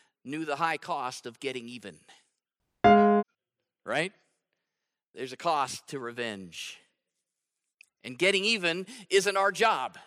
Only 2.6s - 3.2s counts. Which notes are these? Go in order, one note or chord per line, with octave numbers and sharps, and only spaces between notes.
G#3 F5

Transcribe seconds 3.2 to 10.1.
Right? There's a cost to revenge. And getting even isn't our job.